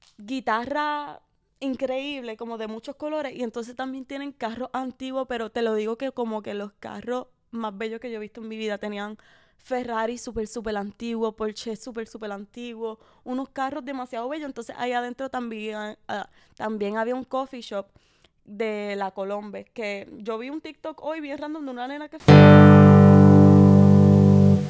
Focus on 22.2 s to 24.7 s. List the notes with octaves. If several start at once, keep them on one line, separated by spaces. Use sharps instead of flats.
G2 D3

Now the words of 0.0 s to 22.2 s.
guitarra increíble, como de muchos colores, y entonces también tienen carros antiguos, pero te lo digo que como que los carros más bellos que yo he visto en mi vida tenían Ferrari súper, súper antiguo, Porsche súper, súper antiguo, unos carros demasiado bellos, entonces ahí adentro también, ah, también había un coffee shop de la Colombe, que yo vi un TikTok hoy bien random de una nena que